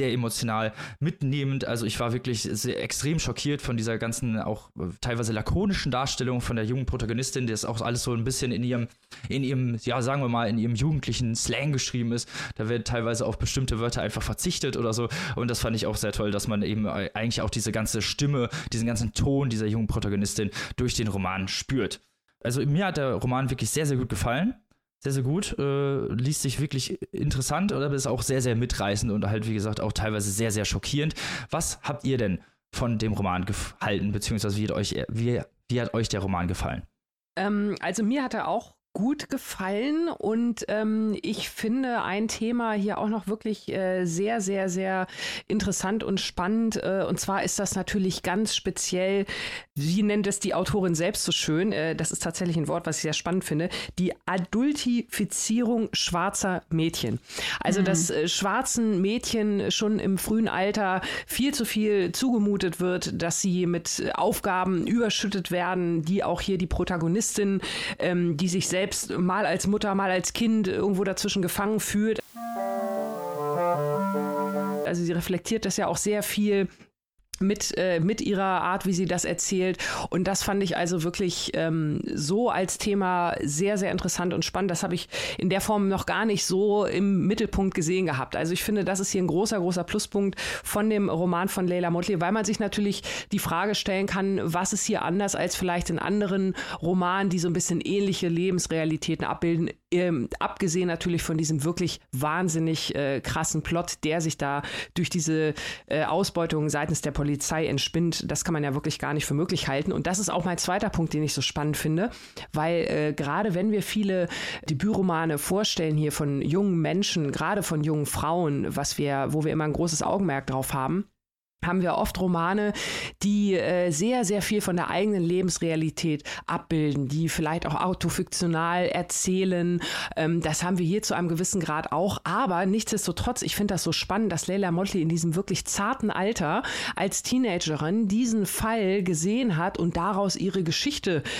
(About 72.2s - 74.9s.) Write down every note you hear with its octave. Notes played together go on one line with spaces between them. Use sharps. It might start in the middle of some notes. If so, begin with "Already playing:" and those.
A#3
G3
A3
D3
F3
D3
F3
D3
G3
D3
G3
D3